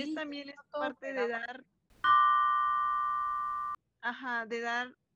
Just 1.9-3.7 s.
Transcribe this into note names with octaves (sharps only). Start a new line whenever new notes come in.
C6 D6 F#6 A#6 G7